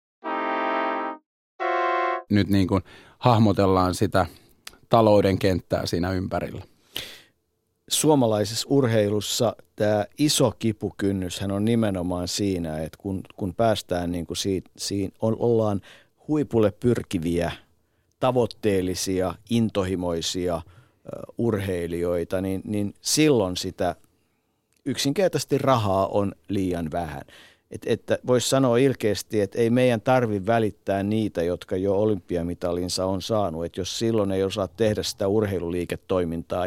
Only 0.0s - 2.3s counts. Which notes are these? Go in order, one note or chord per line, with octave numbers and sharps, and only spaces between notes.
A3 C4 D#4 E4 G4
F4 F#4 C5 C#5 E5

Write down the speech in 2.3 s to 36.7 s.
nyt niin kuin hahmotellaan sitä talouden kenttää siinä ympärillä. Suomalaisessa urheilussa tämä iso kipukynnyshän on nimenomaan siinä, että kun, kun päästään niin kuin siitä, siinä, ollaan huipulle pyrkiviä, tavoitteellisia, intohimoisia– urheilijoita, niin, niin silloin sitä yksinkertaisesti rahaa on liian vähän. Et, että voisi sanoa ilkeästi, että ei meidän tarvi välittää niitä, jotka jo olympiamitalinsa on saanut. Että jos silloin ei osaa tehdä sitä urheiluliiketoimintaa